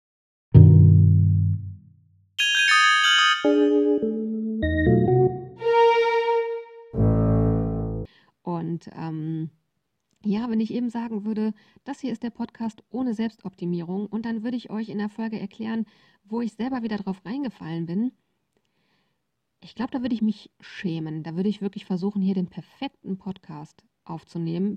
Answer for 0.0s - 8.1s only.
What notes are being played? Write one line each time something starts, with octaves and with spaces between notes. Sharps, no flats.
G2 B2 D#3
G#6 D#7 F7 G7
G6 G#6 D#7
D#6 G#6 A6 C#7 D#7
G#6
F6 G6 F#7
D#6
D4 G#4
A3
E2 D#4 A#6
B2 F#3 A3 F4
C3 F#4
A#4
A1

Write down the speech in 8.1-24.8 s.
Und ähm, ja, wenn ich eben sagen würde, das hier ist der Podcast ohne Selbstoptimierung und dann würde ich euch in der Folge erklären, wo ich selber wieder drauf reingefallen bin. Ich glaube, da würde ich mich schämen. Da würde ich wirklich versuchen, hier den perfekten Podcast aufzunehmen.